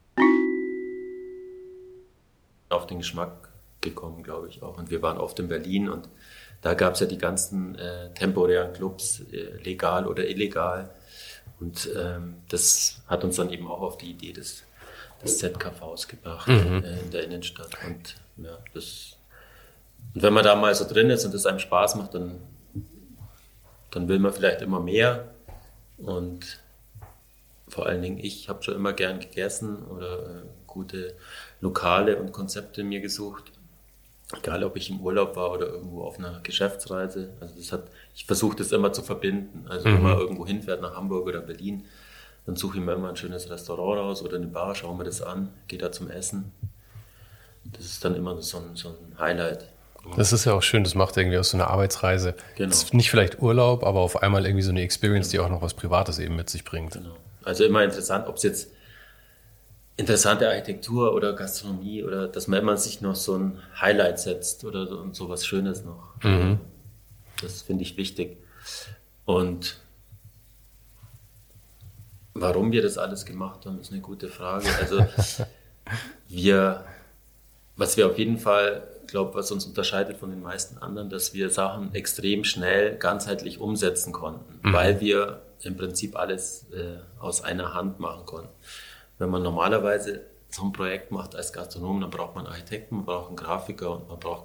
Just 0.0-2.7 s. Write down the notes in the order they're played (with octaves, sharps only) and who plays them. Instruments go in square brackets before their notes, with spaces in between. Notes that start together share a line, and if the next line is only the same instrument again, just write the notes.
[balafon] C4 D#4 E4 [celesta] F#4 B6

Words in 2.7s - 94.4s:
auf den Geschmack gekommen, glaube ich auch. Und wir waren oft in Berlin und da gab es ja die ganzen äh, temporären Clubs, äh, legal oder illegal. Und ähm, das hat uns dann eben auch auf die Idee des das ZKVs gebracht mhm. äh, in der Innenstadt. Und ja, das. Und wenn man da mal so drin ist und es einem Spaß macht, dann, dann will man vielleicht immer mehr. Und vor allen Dingen, ich habe schon immer gern gegessen oder äh, gute Lokale und Konzepte mir gesucht. Egal, ob ich im Urlaub war oder irgendwo auf einer Geschäftsreise. Also das hat, ich versuche das immer zu verbinden. Also mhm. wenn man irgendwo hinfährt nach Hamburg oder Berlin, dann suche ich mir immer ein schönes Restaurant raus oder eine Bar, schaue mir das an, gehe da zum Essen. Das ist dann immer so ein, so ein Highlight. Das ist ja auch schön, das macht irgendwie aus so einer Arbeitsreise. Genau. Nicht vielleicht Urlaub, aber auf einmal irgendwie so eine Experience, die auch noch was Privates eben mit sich bringt. Genau. Also immer interessant, ob es jetzt interessante Architektur oder Gastronomie oder dass man immer sich noch so ein Highlight setzt oder so, und so was Schönes noch. Mhm. Das finde ich wichtig. Und Warum wir das alles gemacht haben, ist eine gute Frage. Also wir, was wir auf jeden Fall, glaube was uns unterscheidet von den meisten anderen, dass wir Sachen extrem schnell, ganzheitlich umsetzen konnten, mhm. weil wir im Prinzip alles äh, aus einer Hand machen konnten. Wenn man normalerweise so ein Projekt macht als Gastronom, dann braucht man Architekten, man braucht einen Grafiker und man braucht